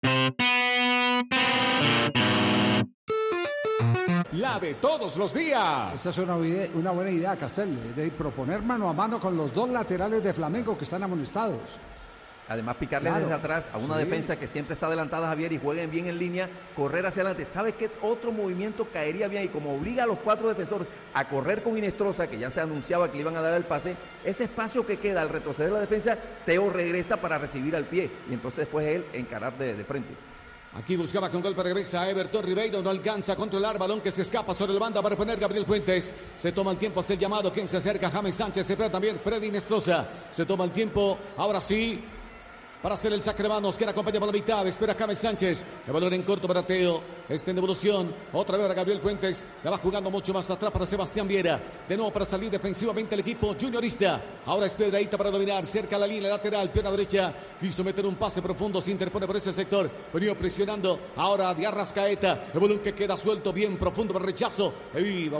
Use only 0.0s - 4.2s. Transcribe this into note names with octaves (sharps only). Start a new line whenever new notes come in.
C3 C5
B3
B3 C4
A#2 D3
G#2 B2
A4
F4
D5
A4
A#2
F#4
F3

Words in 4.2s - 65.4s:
La de todos los días. Esta es una buena idea, Castel, de proponer mano a mano con los dos laterales de Flamengo que están amonestados. Además, picarle Claro. desde atrás a una Sí. defensa que siempre está adelantada, Javier, y jueguen bien en línea, correr hacia adelante. ¿Sabe qué otro movimiento caería bien? Y como obliga a los cuatro defensores a correr con Inestrosa, que ya se anunciaba que le iban a dar el pase, ese espacio que queda al retroceder la defensa, Teo regresa para recibir al pie. Y entonces después él encarar de, de frente. Aquí buscaba con golpe de cabeza a Everton Ribeiro, no alcanza a controlar, balón que se escapa sobre el banda para poner Gabriel Fuentes. Se toma el tiempo, hace el llamado, quien se acerca, James Sánchez, se espera también Freddy Nestroza. Se toma el tiempo, ahora sí, para hacer el saque de manos, que acompaña por la mitad, espera James Sánchez, el balón en corto para Teo, este en devolución, otra vez para Gabriel Fuentes, la va jugando mucho más atrás para Sebastián Viera, de nuevo para salir defensivamente el equipo juniorista, ahora es Piedraíta para dominar, cerca a la línea lateral, pierna derecha, quiso meter un pase profundo, se interpone por ese sector, venía presionando, ahora de Arrascaeta, el balón que queda suelto, bien profundo para rechazo, iba